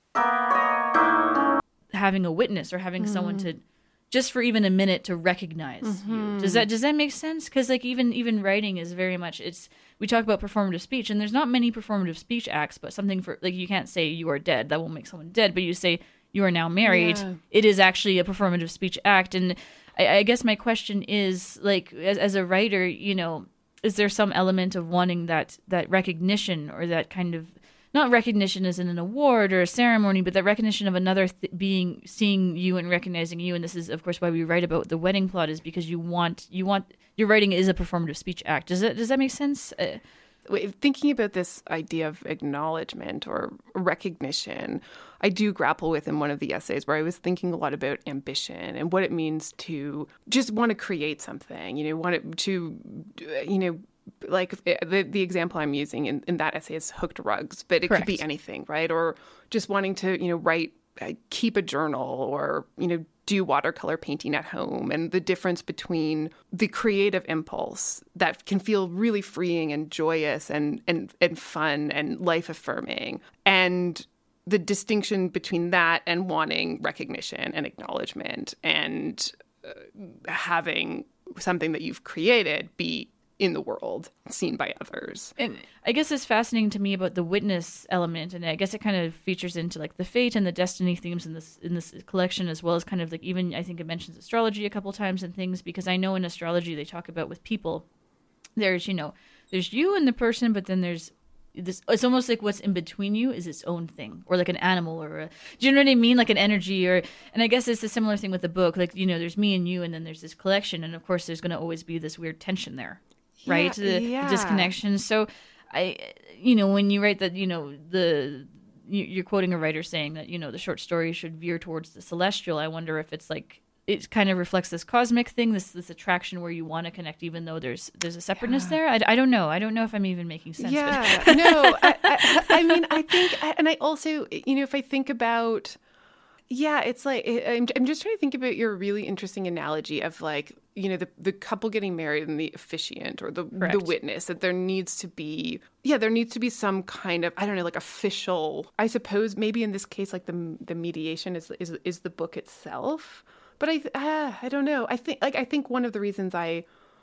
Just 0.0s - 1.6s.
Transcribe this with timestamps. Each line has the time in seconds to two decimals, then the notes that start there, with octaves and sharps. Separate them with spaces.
0.15 A#3 B3 A#4 E5
0.50 C#5 D#5
0.94 A2 A#3 D#4 E5
1.35 C#4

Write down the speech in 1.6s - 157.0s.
having a witness or having mm-hmm. someone to just for even a minute to recognize mm-hmm. you. Does that does that make sense? Because like even even writing is very much it's we talk about performative speech and there's not many performative speech acts, but something for like you can't say you are dead that will make someone dead, but you say you are now married. Yeah. It is actually a performative speech act, and I, I guess my question is like as, as a writer, you know, is there some element of wanting that that recognition or that kind of not recognition as in an award or a ceremony, but that recognition of another th- being seeing you and recognizing you. And this is, of course, why we write about the wedding plot is because you want you want your writing is a performative speech act. Does that does that make sense? Uh, thinking about this idea of acknowledgement or recognition, I do grapple with in one of the essays where I was thinking a lot about ambition and what it means to just want to create something, you know, want to, you know, like eh, the the example I'm using in, in that essay is hooked rugs, but it Correct. could be anything, right? Or just wanting to, you know, write, uh, keep a journal, or you know, do watercolor painting at home, and the difference between the creative impulse that can feel really freeing and joyous and and and fun and life affirming, and the distinction between that and wanting recognition and acknowledgement and uh, having something that you've created be in the world, seen by others. And I guess it's fascinating to me about the witness element, and I guess it kind of features into like the fate and the destiny themes in this in this collection, as well as kind of like even I think it mentions astrology a couple times and things because I know in astrology they talk about with people, there's you know there's you and the person, but then there's this it's almost like what's in between you is its own thing or like an animal or a do you know what i mean like an energy or and i guess it's a similar thing with the book like you know there's me and you and then there's this collection and of course there's going to always be this weird tension there right? Yeah, the, yeah. disconnection. So i you know when you write that you know the you- you're quoting a writer saying that you know the short story should veer towards the celestial. I wonder if it's like it kind of reflects this cosmic thing this this attraction where you want to connect even though there's there's a separateness there. I, I don't know. I don't know if i'm even making sense Yeah, no, I, I, I mean, I think, and I also, you know, if I think about, yeah, it's like I'm, I'm just trying to think about your really interesting analogy of like, you know, the the couple getting married and the officiant or the the witness. That there needs to be, yeah, there needs to be some kind of, I don't know, like official. I suppose maybe in this case, like the the mediation is is is the book itself. But I, uh, I don't know. I think, like, I think one of the reasons I